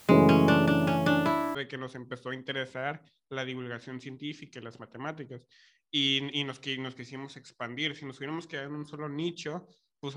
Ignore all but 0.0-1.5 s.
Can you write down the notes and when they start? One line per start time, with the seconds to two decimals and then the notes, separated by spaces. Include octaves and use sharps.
0.09 F#2 C#3 E3 G#3 A3
0.29 C#4
0.48 D4
0.67 D4
0.87 C#4
1.06 D4
1.26 E4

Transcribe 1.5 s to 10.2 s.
de que nos empezó a interesar la divulgación científica y las matemáticas. Y, y nos, nos quisimos expandir. Si nos hubiéramos quedado en un solo nicho, pues